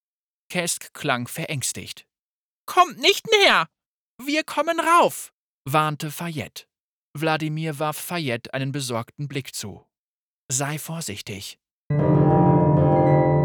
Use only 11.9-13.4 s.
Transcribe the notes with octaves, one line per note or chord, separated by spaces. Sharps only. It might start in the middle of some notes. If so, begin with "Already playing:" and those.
Already playing: D3 B6
F1
F2
F1
D3
F1
F2
F1 C7
D3 B6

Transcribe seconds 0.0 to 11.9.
Kesk klang verängstigt. Kommt nicht näher! Wir kommen rauf! Warnte Fayette. Wladimir warf Fayette einen besorgten Blick zu. Sei vorsichtig.